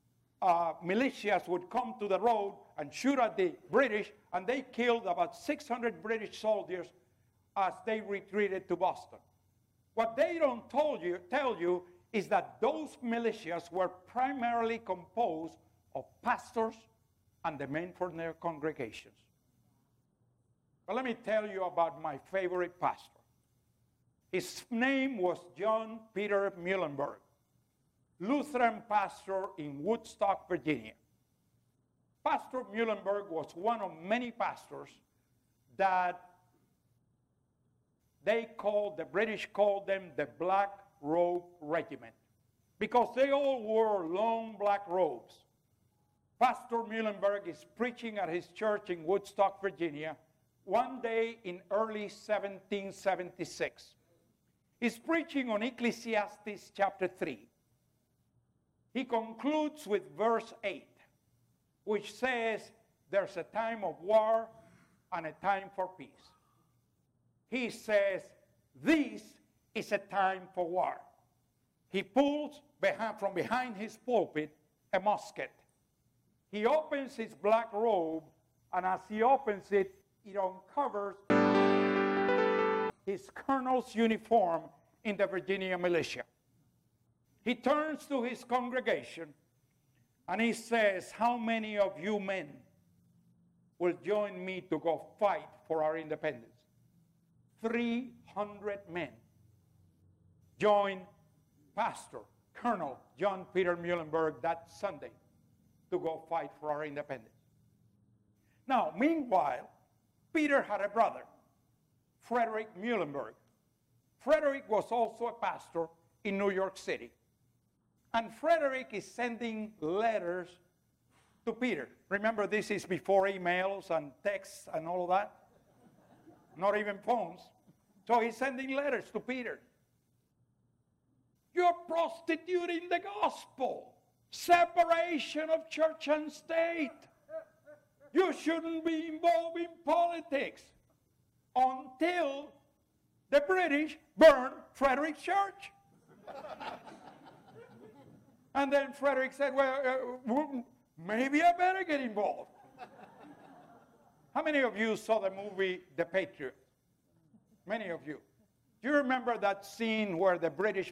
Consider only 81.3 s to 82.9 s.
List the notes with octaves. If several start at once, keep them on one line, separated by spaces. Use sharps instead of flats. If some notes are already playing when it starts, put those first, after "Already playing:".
Already playing: A2 G3 B3 D4 A4
G4
G4
G4
B4
A4
A4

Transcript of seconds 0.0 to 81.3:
uh, militias would come to the road and shoot at the British, and they killed about 600 British soldiers as they retreated to Boston. What they don't you, tell you is that those militias were primarily composed of pastors and the men from their congregations. But let me tell you about my favorite pastor. His name was John Peter Muhlenberg, Lutheran pastor in Woodstock, Virginia. Pastor Muhlenberg was one of many pastors that they called, the British called them the Black Robe Regiment because they all wore long black robes. Pastor Muhlenberg is preaching at his church in Woodstock, Virginia, one day in early 1776. He's preaching on Ecclesiastes chapter 3. He concludes with verse 8, which says, There's a time of war and a time for peace. He says, This is a time for war. He pulls behind, from behind his pulpit a musket. He opens his black robe, and as he opens it, it uncovers